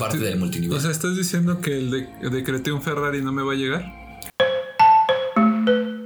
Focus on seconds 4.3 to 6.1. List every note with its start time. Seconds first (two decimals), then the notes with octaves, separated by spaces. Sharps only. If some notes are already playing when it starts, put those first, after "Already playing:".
4.40 C5
4.79 A5
5.09 C5
5.36 A3
5.67 B4